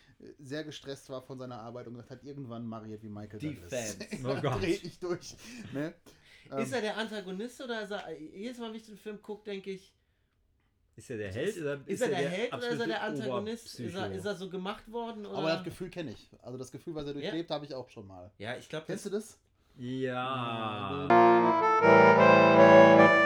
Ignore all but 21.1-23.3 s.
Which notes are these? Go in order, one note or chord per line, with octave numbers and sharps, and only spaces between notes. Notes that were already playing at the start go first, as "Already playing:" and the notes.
Already playing: A#2 F3 A#3 F4
E4
A4
A2 E3 G3 A#4
C5
C#5
D5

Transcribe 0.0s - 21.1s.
äh, sehr gestresst war von seiner Arbeit und gesagt hat, irgendwann jetzt wie Michael Die Douglas. Fans. Oh Gott. Dreh ich durch. Ne? Ist er der Antagonist oder ist er, jedes Mal, wenn ich den Film gucke, denke ich, Ist er der Held? Oder ist, er der, Held oder ist er der Antagonist? Ist er, ist er so gemacht worden? Oder? Aber das Gefühl kenne ich. Also das Gefühl, was er durchlebt, habe ich auch schon mal. ja, ich glaube, Kennst du das? Ja.